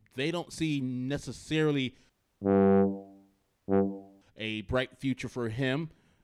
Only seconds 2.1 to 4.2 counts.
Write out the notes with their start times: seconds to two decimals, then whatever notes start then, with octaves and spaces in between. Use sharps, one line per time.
2.44 G2
3.69 G2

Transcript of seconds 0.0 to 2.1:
They don't see necessarily